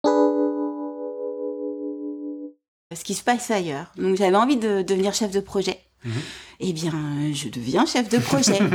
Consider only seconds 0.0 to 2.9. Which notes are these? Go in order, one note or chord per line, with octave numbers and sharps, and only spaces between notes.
D4 G#4 B4